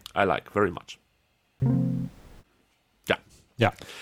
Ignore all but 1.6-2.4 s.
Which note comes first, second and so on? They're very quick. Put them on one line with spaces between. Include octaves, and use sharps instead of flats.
C3 A#3 C4 F3